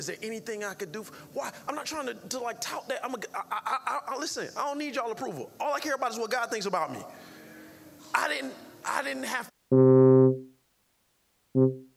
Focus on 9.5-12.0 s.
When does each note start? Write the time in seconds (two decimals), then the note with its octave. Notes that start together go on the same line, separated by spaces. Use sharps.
9.72 C3
11.55 C3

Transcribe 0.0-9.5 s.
is there anything I could do? For, why? I'm not trying to, to like tout that. I'm a, I, I, I, listen, I don't need y'all approval. All I care about is what God thinks about me. I didn't, I didn't have